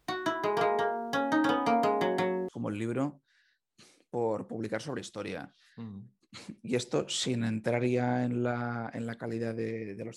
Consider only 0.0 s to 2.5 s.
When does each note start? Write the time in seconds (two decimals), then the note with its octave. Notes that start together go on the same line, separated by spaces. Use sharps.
0.08 F#4
0.26 E4
0.44 G#3
0.57 G#3 A#3
0.79 A#3
1.13 C#4
1.32 D#4
1.44 B3 C#4
1.66 A#3
1.83 G#3
2.01 F#3
2.18 F#3